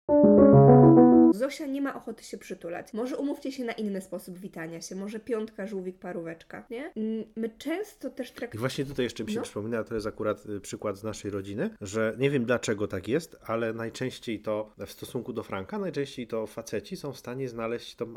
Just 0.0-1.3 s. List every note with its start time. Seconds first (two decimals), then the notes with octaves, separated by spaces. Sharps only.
0.09 D4
0.23 G#3
0.38 C#4
0.53 C#3
0.68 B3
0.82 E4
0.96 B3
1.12 E4